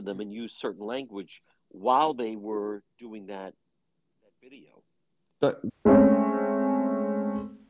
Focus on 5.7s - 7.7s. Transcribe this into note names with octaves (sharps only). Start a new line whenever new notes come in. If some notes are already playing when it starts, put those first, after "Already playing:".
G#3 A3 C4 C#4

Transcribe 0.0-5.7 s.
them and used certain language while they were doing that video. That